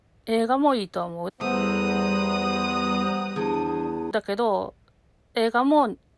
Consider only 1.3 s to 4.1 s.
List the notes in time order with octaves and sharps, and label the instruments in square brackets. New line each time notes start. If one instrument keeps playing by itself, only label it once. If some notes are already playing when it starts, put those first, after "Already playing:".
[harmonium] E2 B3 C5 [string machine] G3 A#5 F#6 [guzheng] A3 [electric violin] D#6
[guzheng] E2 [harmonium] D4